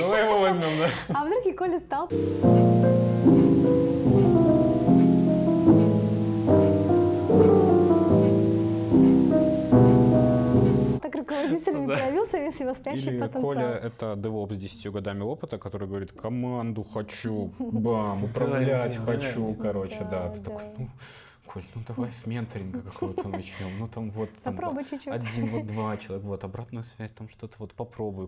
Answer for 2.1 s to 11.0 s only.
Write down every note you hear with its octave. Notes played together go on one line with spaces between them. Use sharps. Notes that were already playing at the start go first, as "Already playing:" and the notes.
Already playing: G2 E3 A3 A#4
A#2 F3 G#3 C5
C5
F2 C#3 E3 G3
B4
C#2 B2 G3
G4
F4
E4
D#4
C2 C3 F3 G#3
D#4
E4
A2 E3 G#3
G2 D#3 G3 D#4
F4
G2 D#3 F#3 A3 A#4
A4
G4
F#4
F4
E4
A2 E3 G3 D#4
C2 C3 E3 G3
D#4
C#2 B2 G3 E4
D#4
C#2 B2 G3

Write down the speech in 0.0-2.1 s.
давай его возьмем, да? А вдруг и Коля стал